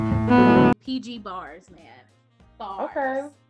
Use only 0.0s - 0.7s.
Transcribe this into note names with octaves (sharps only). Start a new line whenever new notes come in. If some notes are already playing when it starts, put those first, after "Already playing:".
Already playing: A2
A2
B3
F#3 A3
E3 G#3
D3 F#3